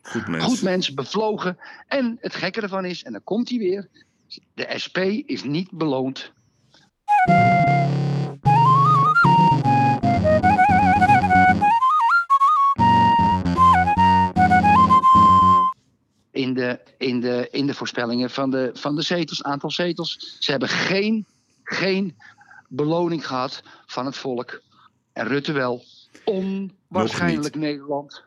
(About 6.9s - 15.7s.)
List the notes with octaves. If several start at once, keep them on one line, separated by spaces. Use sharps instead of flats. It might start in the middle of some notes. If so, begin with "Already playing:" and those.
G#5
F#5
D#3 F#3 F5
A#2
C3
C#3
D#3
C#3 F3
C3 D#3 G#5
A#5
C6
C#6
D#6
C#6
D#6
F6
C#3 F3 A#5
D#3 F#3
C3 D#3
A#2 C#3 G#5
G#2 C3 F5
F2 G#2
D#5
F#2 A#2
F2 G#2 F#5
G#5
F#5
G#5
F2 G#2 F#5
G#5
F#2 F#5
F2 G#2 G#5
F#5
G#2 C3 G#5
F#5
F#2 G#5
F#5
F#2
F2 G#2
G#5
A#5
C6
D#6
A#5
F6
C#6
C#6
D#6
C#6
F#2 A#2 A#5
F2 G#2
F#2
F2
F2 C6
F#5
G#5
F#2 A#5
F2 G#2 F#5
F#5
G#5
C6
C6
C6
F2 G#2
F#2
F#2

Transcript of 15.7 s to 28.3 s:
in de, in de, in de voorspellingen van de, van de zetels, aantal zetels. Ze hebben geen, geen beloning gehad van het volk. En Rutte wel. Onwaarschijnlijk Nederland.